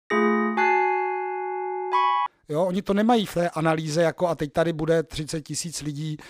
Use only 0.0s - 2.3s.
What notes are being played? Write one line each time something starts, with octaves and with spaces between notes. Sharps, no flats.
A3 F4 G#4 A#6
F#4 G#5 A5 F#6 C7
G#5 B5 C#6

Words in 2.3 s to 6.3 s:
Jo, oni to nemají v té analýze jako a teď tady bude 30 tisíc lidí